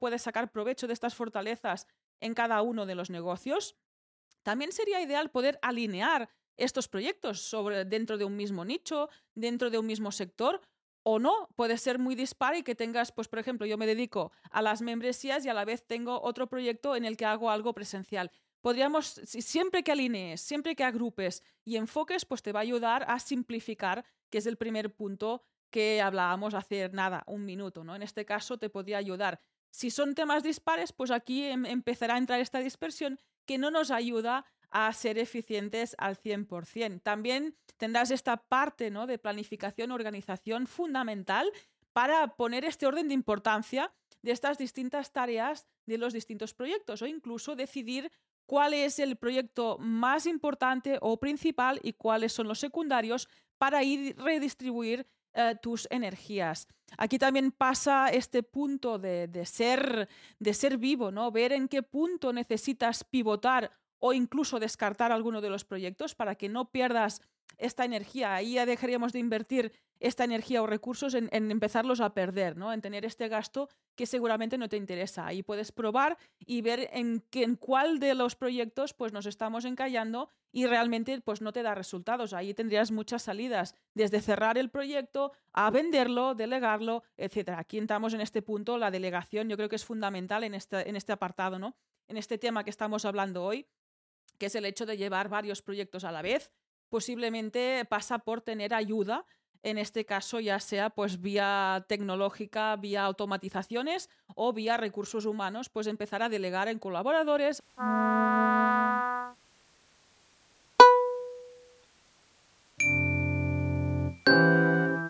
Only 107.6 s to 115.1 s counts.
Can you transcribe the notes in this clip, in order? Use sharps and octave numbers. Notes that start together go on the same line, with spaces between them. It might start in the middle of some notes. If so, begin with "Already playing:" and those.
A3 B3
B4
F2 C3 D4 D7
E3 C#4 G4 C5 F#5 G6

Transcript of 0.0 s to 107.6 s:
puedes sacar provecho de estas fortalezas en cada uno de los negocios. También sería ideal poder alinear estos proyectos sobre, dentro de un mismo nicho, dentro de un mismo sector, o no, puede ser muy dispar y que tengas, pues por ejemplo, yo me dedico a las membresías y a la vez tengo otro proyecto en el que hago algo presencial. Podríamos, siempre que alinees, siempre que agrupes y enfoques, pues te va a ayudar a simplificar, que es el primer punto que hablábamos hace nada, un minuto, ¿no? En este caso te podría ayudar. Si son temas dispares, pues aquí em, empezará a entrar esta dispersión que no nos ayuda a ser eficientes al 100%. También tendrás esta parte ¿no? de planificación, organización fundamental para poner este orden de importancia de estas distintas tareas de los distintos proyectos o incluso decidir cuál es el proyecto más importante o principal y cuáles son los secundarios para ir redistribuir eh, tus energías. Aquí también pasa este punto de, de, ser, de ser vivo, ¿no? Ver en qué punto necesitas pivotar o incluso descartar alguno de los proyectos para que no pierdas esta energía. Ahí ya dejaríamos de invertir esta energía o recursos en, empezarlos a perder, ¿no? En tener este gasto que seguramente no te interesa. Ahí puedes probar y ver en, en cuál de los proyectos pues nos estamos encallando y realmente pues no te da resultados. Ahí tendrías muchas salidas, desde cerrar el proyecto a venderlo, delegarlo, etc. Aquí entramos en este punto, la delegación yo creo que es fundamental en este, en este apartado, ¿no? En este tema que estamos hablando hoy, que es el hecho de llevar varios proyectos a la vez, posiblemente pasa por tener ayuda, en este caso ya sea pues vía tecnológica, vía automatizaciones o vía recursos humanos, pues empezar a delegar en colaboradores